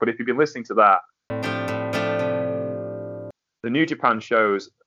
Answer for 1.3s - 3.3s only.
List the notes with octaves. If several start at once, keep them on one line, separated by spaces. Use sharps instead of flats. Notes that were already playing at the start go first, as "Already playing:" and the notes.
Already playing: A2 C4 D5
F3 A3 D4 G4
A2
F3 A3 D4 G4
C3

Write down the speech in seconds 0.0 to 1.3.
But if you've been listening to that,